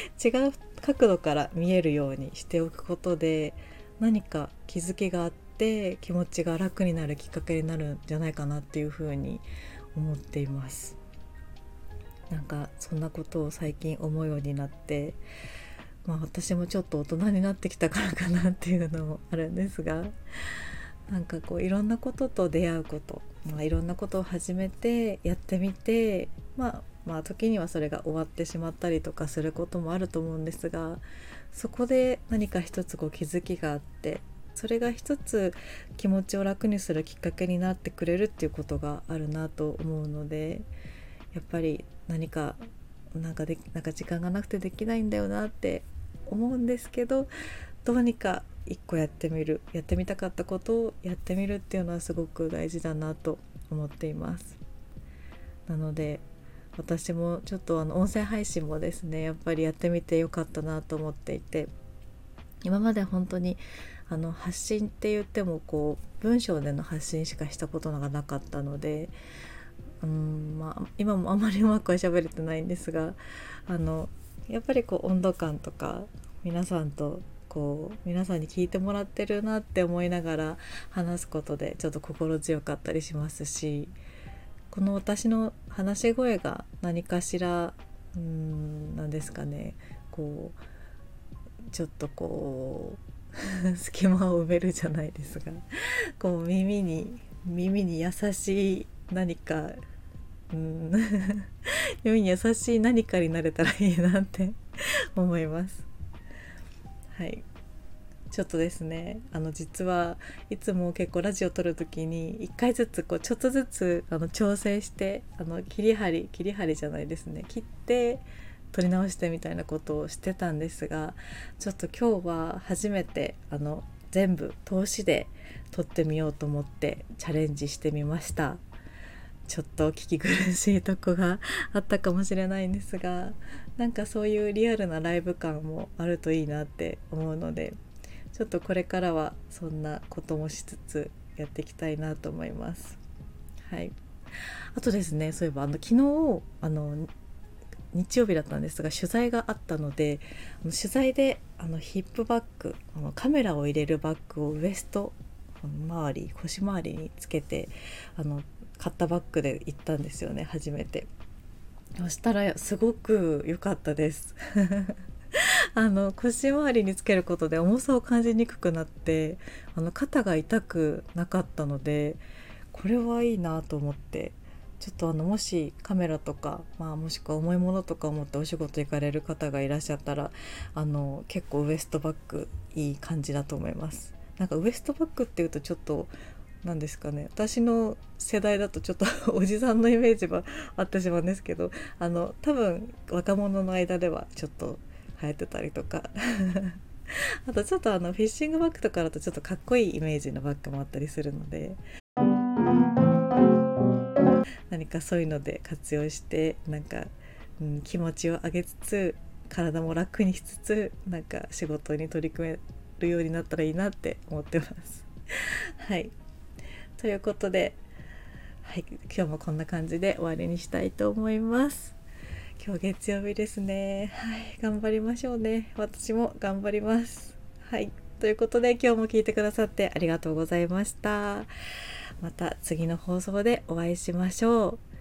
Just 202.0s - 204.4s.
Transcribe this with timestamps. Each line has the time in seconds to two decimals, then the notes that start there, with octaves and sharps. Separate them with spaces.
202.17 D3 G3 B3
202.56 C#3 F3 G#3 A#3
202.66 B3
202.76 A#3
202.97 A2 E3 A3 C4
203.31 B3
203.37 C#3 F#3 A3 C4
203.76 B2 G3
204.16 D3 F#3 A3 C#4
204.26 C4